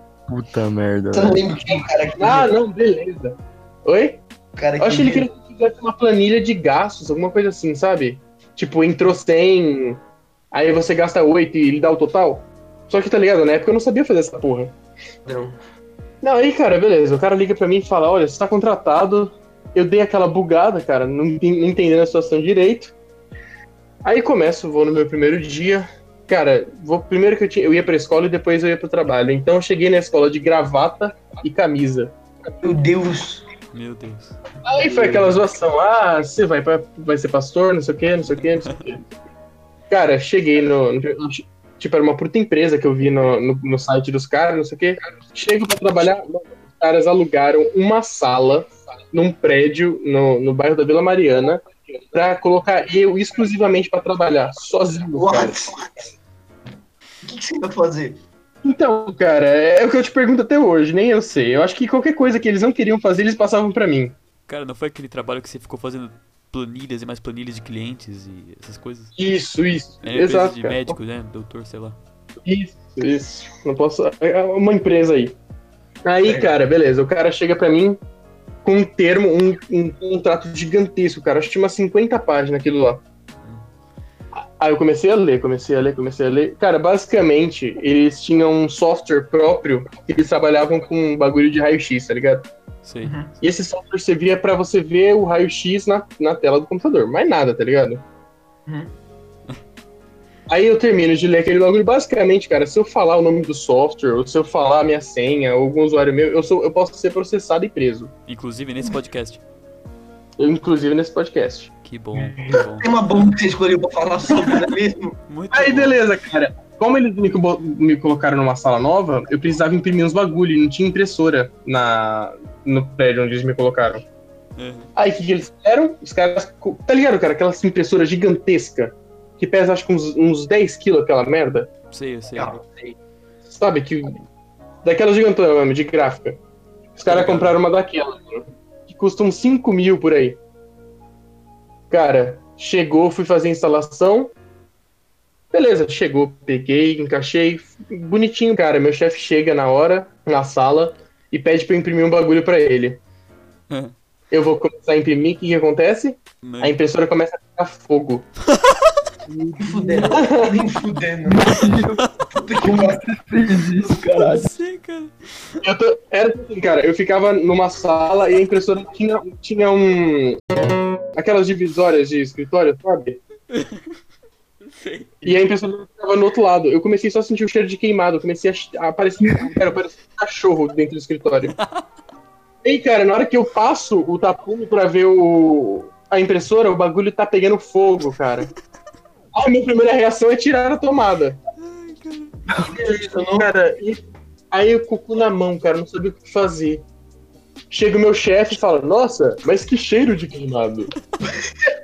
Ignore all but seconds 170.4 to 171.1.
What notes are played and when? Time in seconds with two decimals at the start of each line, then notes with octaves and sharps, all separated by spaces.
170.50 F#3
170.56 D#3
170.63 B2
170.69 F#3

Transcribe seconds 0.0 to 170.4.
Puta merda. Você não velho. lembra quem o cara que Ah, não, beleza. Oi? o cara Eu acho que ele queria- queria que eu fizesse uma planilha de gastos, alguma coisa assim, sabe? Tipo, entrou 100, aí você gasta 8 e ele dá o total. Só que tá ligado, na época eu não sabia fazer essa porra. Não. Não, aí, cara, beleza. O cara liga pra mim e fala: Olha, você tá contratado. Eu dei aquela bugada, cara, não, enten- não entendendo a situação direito. Aí começo, vou no meu primeiro dia. Cara, vou primeiro que eu, tinha, eu ia pra escola e depois eu ia pro trabalho. Então eu cheguei na escola de gravata e camisa. Meu Deus. Meu Deus. Aí foi aquela zoação, ah, você vai, pra, vai ser pastor, não sei o que, não sei o que, não sei o que. Cara, cheguei no, no- Tipo, era uma puta empresa que eu vi no, no, no site dos caras, não sei o que. Chego pra trabalhar, os caras alugaram uma sala num prédio no, no bairro da Vila Mariana pra colocar eu exclusivamente pra trabalhar, sozinho, cara. What? O que, que você vai fazer? Então, cara, é o que eu te pergunto até hoje, nem eu sei. Eu acho que qualquer coisa que eles não queriam fazer, eles passavam pra mim. Cara, não foi aquele trabalho que você ficou fazendo planilhas e mais planilhas de clientes e essas coisas? Isso, isso. É empresa Exato, de cara. médico, né? Doutor, sei lá. Isso, isso. Não posso. É uma empresa aí. Aí, É. cara, beleza. O cara chega pra mim com um termo, um, um contrato gigantesco, cara. Acho que tinha umas 50 páginas aquilo lá. Aí eu comecei a ler, comecei a ler, comecei a ler. Cara, basicamente, eles tinham um software próprio que eles trabalhavam com um bagulho de raio-x, tá ligado? Sei. E esse software servia pra você ver o raio-x na, na tela do computador. Mais nada, tá ligado? Uhum. Aí eu termino de ler aquele bagulho. Basicamente, cara, se eu falar o nome do software, ou se eu falar a minha senha, ou algum usuário meu, eu, sou, eu posso ser processado e preso. Inclusive nesse podcast. Inclusive nesse podcast. Que bom, que bom. Tema bom que você escolheu pra falar sobre, não é mesmo? Muito Aí, bom. beleza, cara. Como eles me, me colocaram numa sala nova, eu precisava imprimir uns bagulho e não tinha impressora na, no prédio onde eles me colocaram. Uhum. Aí, o que, que eles fizeram? Os caras. Tá ligado, cara? Aquela impressora gigantesca que pesa acho que uns, uns 10 quilos aquela merda. Sei, eu sei. Não, sei. Sabe? que Daquela gigantona mesmo, de gráfica. Os caras compraram uma daquela, mano, que custa uns 5 mil por aí. Cara, chegou, fui fazer a instalação. Beleza, chegou, peguei, encaixei. Bonitinho, cara. Meu chefe chega na hora, na sala, e pede pra eu imprimir um bagulho pra ele. Eu vou começar a imprimir, o que, que acontece? Né? A impressora começa a pegar fogo. Nem fudendo. Nem fudendo. Puta que pariu. Fez isso, caralho. Você, cara. Eu tô- era assim, cara, eu ficava numa sala e a impressora tinha, tinha um.